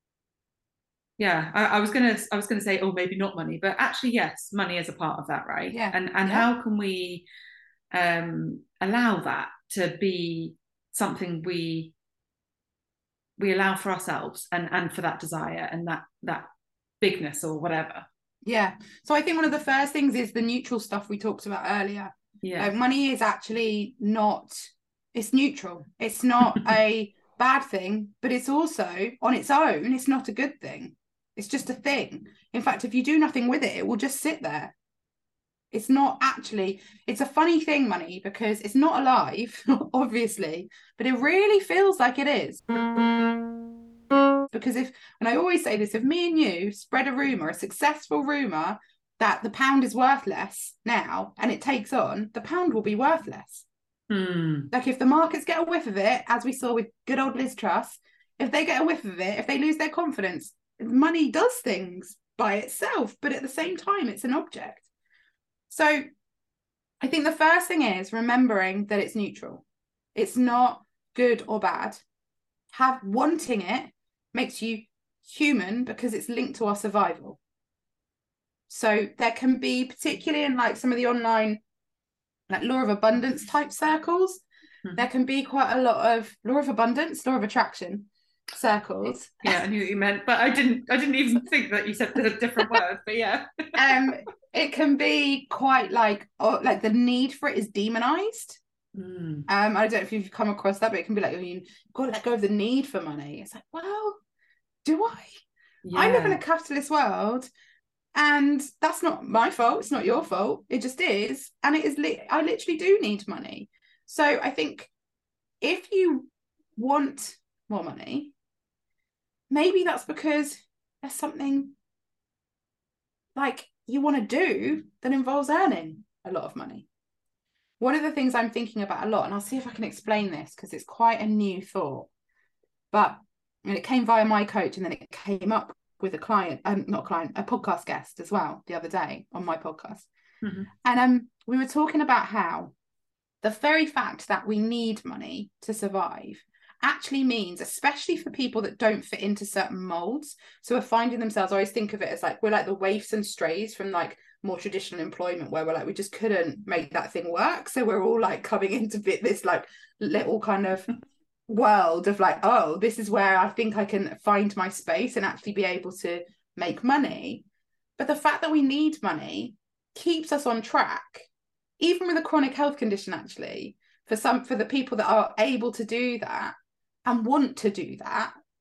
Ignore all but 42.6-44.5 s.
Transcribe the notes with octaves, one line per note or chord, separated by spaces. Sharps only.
A#3
A#3
C#4